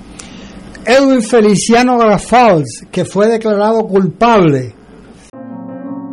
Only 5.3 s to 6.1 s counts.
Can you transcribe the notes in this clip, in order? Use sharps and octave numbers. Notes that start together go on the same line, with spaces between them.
A#2 C4
F#3
A#2 C4
C#4
F#3 C4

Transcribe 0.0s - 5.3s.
Edwin Feliciano Grafals, que fue declarado culpable,